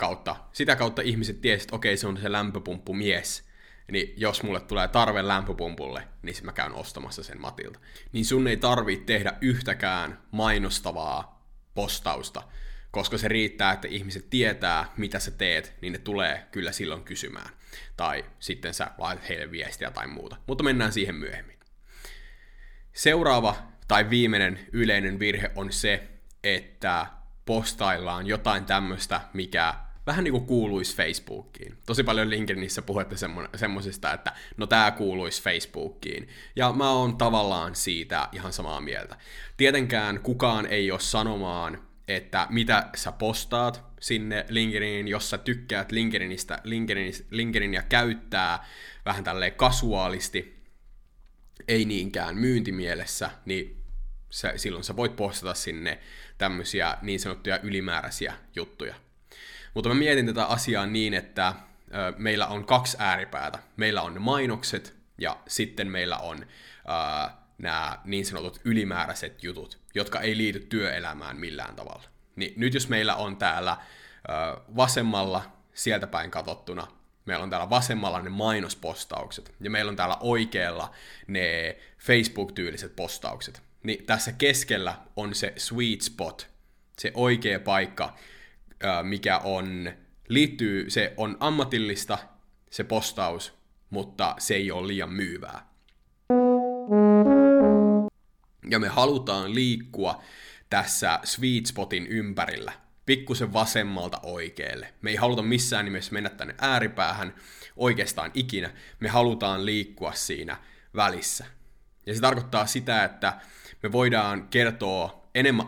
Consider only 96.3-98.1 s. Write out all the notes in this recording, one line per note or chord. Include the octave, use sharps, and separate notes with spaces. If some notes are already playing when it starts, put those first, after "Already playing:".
Already playing: B3
G#3
C#4
G#3